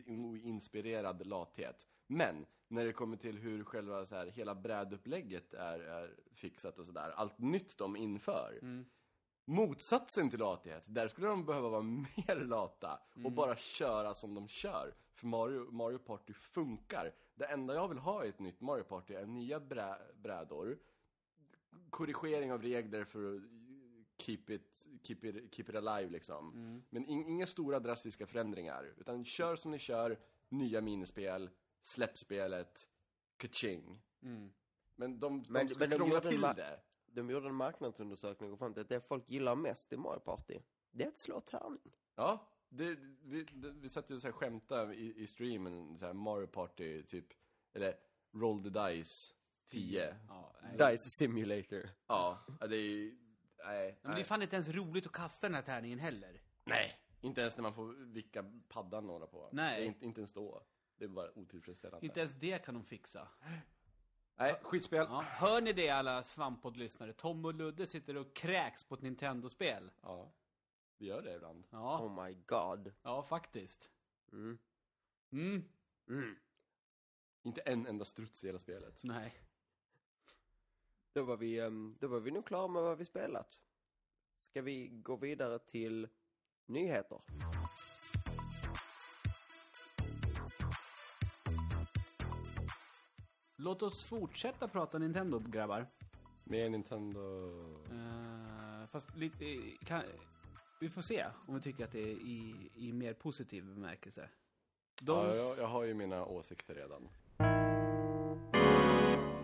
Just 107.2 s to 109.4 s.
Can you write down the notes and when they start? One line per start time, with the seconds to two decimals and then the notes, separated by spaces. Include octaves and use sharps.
107.40 A1 D#3 E4
108.54 D2 C#3 F#3 G#3 B3 D5 C6